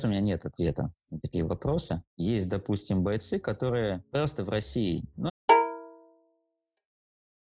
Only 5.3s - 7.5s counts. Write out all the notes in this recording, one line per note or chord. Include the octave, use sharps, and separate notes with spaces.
E4 A#4